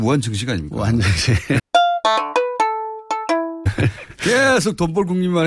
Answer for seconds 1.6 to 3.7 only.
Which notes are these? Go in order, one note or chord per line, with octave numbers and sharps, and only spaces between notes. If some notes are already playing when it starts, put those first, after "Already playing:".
F5
A3
D3
B4
A4
A4
E4